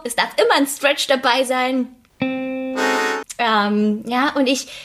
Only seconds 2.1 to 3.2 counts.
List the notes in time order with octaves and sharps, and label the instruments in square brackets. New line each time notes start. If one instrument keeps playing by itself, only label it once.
[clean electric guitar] C4
[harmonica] G#3 D#4 F#4 [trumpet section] C#4 A4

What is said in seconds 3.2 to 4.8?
Ähm, ja, und ich,